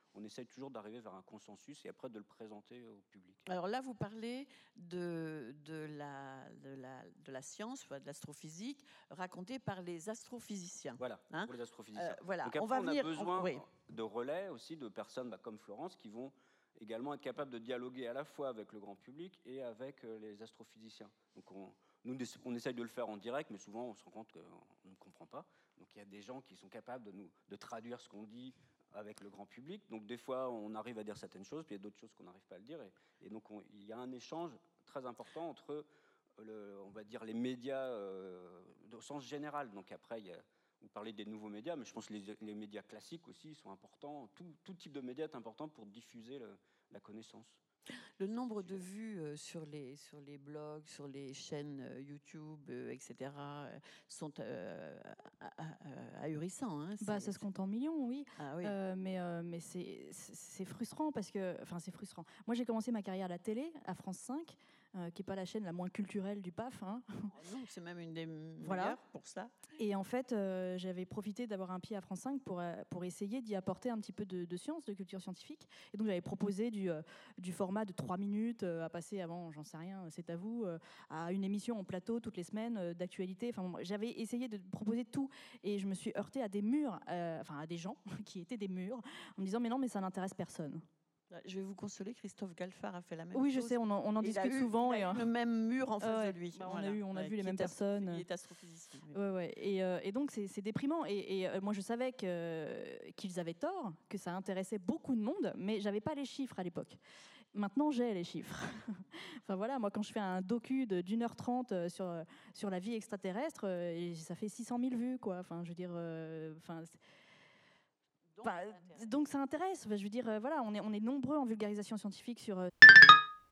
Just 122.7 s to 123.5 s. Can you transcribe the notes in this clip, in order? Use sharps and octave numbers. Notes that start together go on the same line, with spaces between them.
A6
G6
A6
G#6
D#6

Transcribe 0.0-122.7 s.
on essaye toujours d'arriver vers un consensus et après de le présenter au public. Alors là, vous parlez de, de, la, de, la, de la science, de l'astrophysique, racontée par les astrophysiciens. Voilà, hein pour les astrophysiciens. Euh, voilà. Donc après, on, va venir, a besoin de relais aussi, de personnes bah, comme Florence qui vont également être capables de dialoguer à la fois avec le grand public et avec euh, les astrophysiciens. Donc on, nous, on essaye de le faire en direct, mais souvent on se rend compte qu'on ne comprend pas. Donc il y a des gens qui sont capables de, traduire ce qu'on dit avec le grand public. Donc des fois, on arrive à dire certaines choses, puis il y a d'autres choses qu'on n'arrive pas à le dire. Et, donc il y a un échange très important entre, on va dire, les médias euh, au sens général. Donc après, vous parlez des nouveaux médias, mais je pense que les, médias classiques aussi sont importants. Tout, type de médias est important pour diffuser la connaissance. Le nombre de vues euh, sur les, sur les blogs, sur les chaînes euh, YouTube, euh, etc., sont ahurissants. Hein, bah, ça se compte en millions, oui. Ah mais mais c'est frustrant parce que. Enfin, c'est frustrant. Moi, j'ai commencé ma carrière à la télé, à France 5. Euh, qui n'est pas la chaîne la moins culturelle du PAF. Hein. Oh c'est même une des meilleures pour ça. Et en fait, euh, j'avais profité d'avoir un pied à France 5 pour, euh, pour essayer d'y apporter un petit peu de, science, de culture scientifique. Et donc, j'avais proposé du, du format de 3 minutes à passer avant, j'en sais rien, c'est à vous, à une émission en plateau toutes les semaines d'actualité. Enfin, j'avais essayé de proposer tout et je me suis heurtée à des murs, enfin à des gens qui étaient des murs, en me disant mais non, mais ça n'intéresse personne. Je vais vous consoler, Christophe Galfard a fait la même oui, chose. Oui, je sais, on en, discute souvent. et, le même mur en face de lui. Bah, on, a eu, on a vu les mêmes personnes. Il est astrophysicien. Ouais, ouais. Et, euh, et, donc, c'est déprimant. Et, euh, moi, je savais qu'ils avaient tort, que ça intéressait beaucoup de monde, mais j'avais pas les chiffres à l'époque. Maintenant, j'ai les chiffres. enfin voilà, moi, quand je fais un docu d'une heure trente euh, sur, sur la vie extraterrestre, ça fait 600 000 vues, quoi. Enfin, je veux dire... enfin, donc ça intéresse. je veux dire, euh, voilà, on est, on est nombreux en vulgarisation scientifique sur, euh,